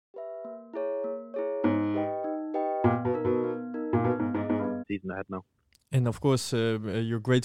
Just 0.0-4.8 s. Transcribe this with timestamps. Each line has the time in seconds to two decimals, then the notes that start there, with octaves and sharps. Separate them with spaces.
0.14 G4 B4 E5
0.45 A#3
0.73 E4 G#4 C#5
1.04 A#3
1.34 E4 G#4 C#5
1.63 G#2 D#4
1.94 G4 B4 D#5 G5
2.24 D#4
2.54 G4 B4 D#5 G5
2.84 A#2 B3
3.05 B2
3.14 D#4 A#4
3.25 B2
3.44 B3
3.74 D#4 A#4
3.93 A#2
4.04 B2 B3
4.19 G#2
4.34 G#2 E4 G#4 D#5
4.49 G#2
4.59 G2
4.64 B3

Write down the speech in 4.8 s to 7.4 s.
season ahead now. And of course, uh, your great